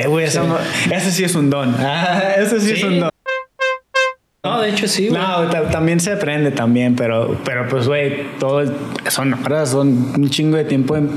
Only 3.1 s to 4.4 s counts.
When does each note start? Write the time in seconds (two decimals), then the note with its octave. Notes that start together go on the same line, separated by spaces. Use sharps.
3.26 C5
3.60 C5
3.95 C5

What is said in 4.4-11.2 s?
No, de hecho sí, güey. No, también se aprende también, pero, pero pues, güey, todo, son horas, son un chingo de tiempo,